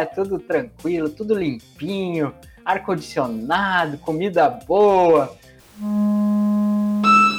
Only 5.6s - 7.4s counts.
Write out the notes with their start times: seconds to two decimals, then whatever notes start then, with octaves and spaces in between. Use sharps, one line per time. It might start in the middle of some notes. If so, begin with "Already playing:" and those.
5.74 G#3
7.04 E6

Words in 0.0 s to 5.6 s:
Tudo tranquilo, tudo limpinho, ar condicionado, comida boa,